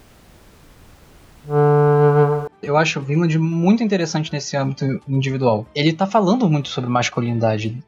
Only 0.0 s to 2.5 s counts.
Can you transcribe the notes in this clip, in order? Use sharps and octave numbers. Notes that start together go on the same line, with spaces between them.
D3